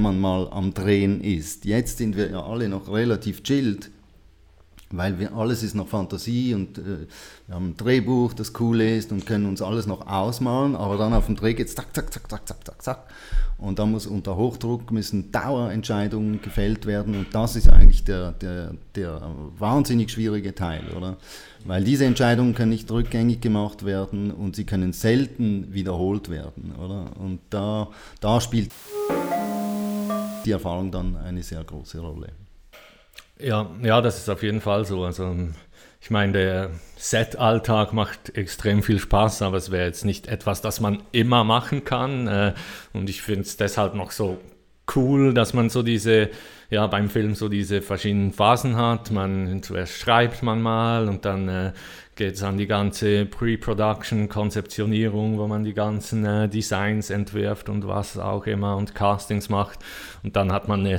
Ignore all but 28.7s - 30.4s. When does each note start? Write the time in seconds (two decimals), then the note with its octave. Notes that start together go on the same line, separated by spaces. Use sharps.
28.88 G#4
29.09 F3 C#4 D4
29.31 G#3 F5
30.10 E5 D6